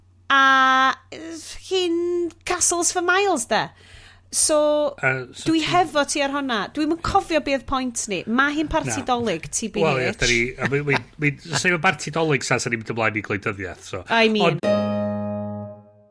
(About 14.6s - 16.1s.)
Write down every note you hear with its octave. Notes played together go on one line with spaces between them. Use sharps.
G#2 D#5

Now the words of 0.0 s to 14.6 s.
a hyn castles for miles de So, uh, so dwi ti... hefo ti ar hwnna. Dwi'm yn cofio beth pwynt ni. Mae hi'n parti no. dolyg, ti bi Wel, ie, da ni... Sa'n yma parti dolyg sa, sa'n ni'n mynd ymlaen i gwleidyddiaeth. So. I mean...